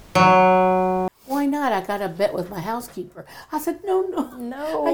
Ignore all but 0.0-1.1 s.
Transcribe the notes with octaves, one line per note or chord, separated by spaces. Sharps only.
F#3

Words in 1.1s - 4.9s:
Why not? I got a bet with my housekeeper. I said, No, no, No.